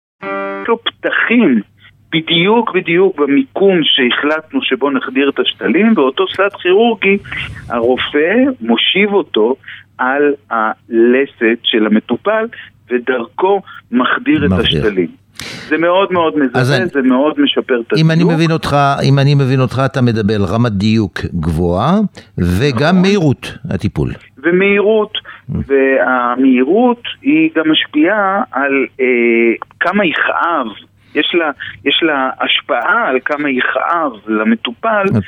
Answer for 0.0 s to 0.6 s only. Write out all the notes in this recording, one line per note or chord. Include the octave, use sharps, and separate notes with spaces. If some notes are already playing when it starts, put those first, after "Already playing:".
G3 D4